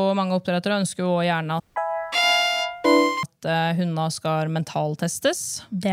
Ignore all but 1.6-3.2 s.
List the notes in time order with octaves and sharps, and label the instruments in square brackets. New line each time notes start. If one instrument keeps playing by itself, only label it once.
[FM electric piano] E5 G#5 B5
[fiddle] F5
[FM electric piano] D4 E4 B4 [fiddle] C6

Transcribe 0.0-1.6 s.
mange oppdrettere ønsker jo gjerne